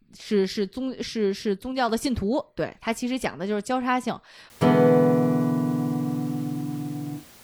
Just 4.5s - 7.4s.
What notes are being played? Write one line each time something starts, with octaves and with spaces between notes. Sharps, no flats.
B2 D3 E3 G#3 A#3 B3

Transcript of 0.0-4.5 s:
是是宗是是宗教的信徒，对，它其实讲的就是交叉性。